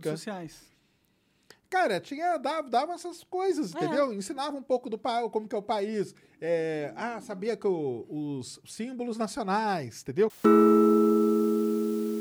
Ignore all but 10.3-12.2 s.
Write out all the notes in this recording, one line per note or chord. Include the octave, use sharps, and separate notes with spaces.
A3 E4 G#4 E6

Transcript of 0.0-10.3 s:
estudos sociais? Cara, tinha, dava, dava essas coisas, É. entendeu? Ensinava um pouco do como que é o país. É, ah, sabia que o- os símbolos nacionais, entendeu?